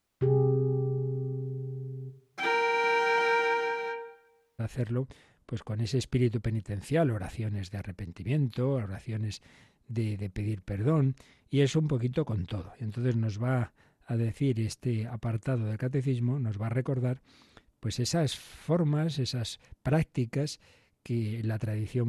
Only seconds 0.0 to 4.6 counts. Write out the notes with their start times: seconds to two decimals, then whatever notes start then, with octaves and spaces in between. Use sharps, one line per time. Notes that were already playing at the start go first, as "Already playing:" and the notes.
0.21 C3 G4 G#4
2.38 A#4 G5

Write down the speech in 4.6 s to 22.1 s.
hacerlo pues con ese espíritu penitencial, oraciones de arrepentimiento, oraciones de, de pedir perdón, y eso un poquito con todo. Entonces nos va a decir este apartado del catecismo, nos va a recordar pues esas formas, esas prácticas que la tradición